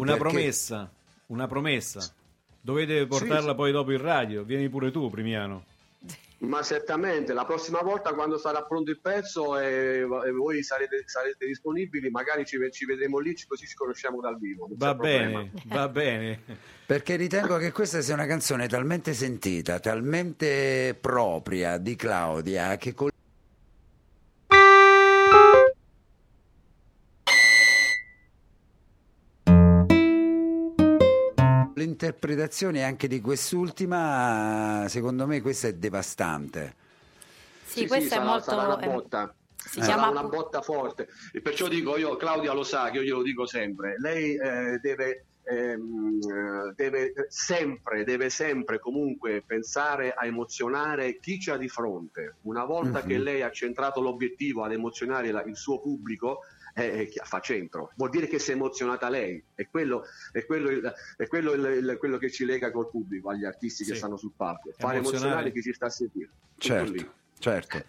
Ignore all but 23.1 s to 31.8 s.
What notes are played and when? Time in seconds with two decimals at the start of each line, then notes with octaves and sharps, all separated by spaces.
24.52 G4 D6 B6
25.32 G#4 E6
25.54 C5
27.27 B6 C7
29.47 F2
29.90 E4
30.79 D#4
31.00 C5
31.38 C3